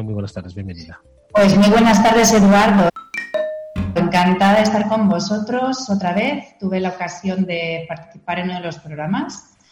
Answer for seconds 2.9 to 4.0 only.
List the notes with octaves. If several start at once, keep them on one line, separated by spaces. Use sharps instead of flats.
E6
A#6 D7
D#5
F#2 G3